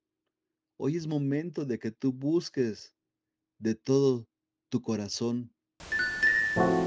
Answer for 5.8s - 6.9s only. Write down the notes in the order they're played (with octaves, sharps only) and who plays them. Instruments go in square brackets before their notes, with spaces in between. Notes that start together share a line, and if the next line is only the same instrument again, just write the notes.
[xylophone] A6
F#6
A6
A#6
[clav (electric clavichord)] A2 F3 A3 C4 F#4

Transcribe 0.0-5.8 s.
Hoy es momento de que tú busques de todo tu corazón